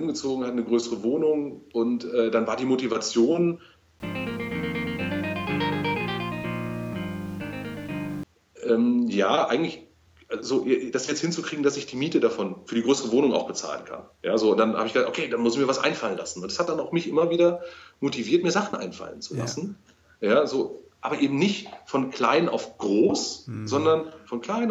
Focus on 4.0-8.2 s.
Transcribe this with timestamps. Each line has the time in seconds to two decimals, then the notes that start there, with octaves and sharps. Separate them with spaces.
4.02 G#2 F3 D4
4.15 C4
4.27 A#3
4.40 A#3
4.51 F2 A#3
4.55 D#3
4.63 A#3
4.75 A#3
4.87 A#3
4.99 G2 F3 C4
5.11 D4
5.24 D#4
5.36 F4
5.47 G2 D3 F3 G#4
5.60 A#4
5.72 G#4
5.84 A#4
5.96 A#2 G#4
6.00 F3
6.08 G4
6.20 F4
6.32 D#4
6.44 A#2 F3
6.92 G2 F3
7.40 G#2 D#3 D4
7.53 C4
7.65 A#3
7.77 D4
7.89 G2 D3 F3 D#4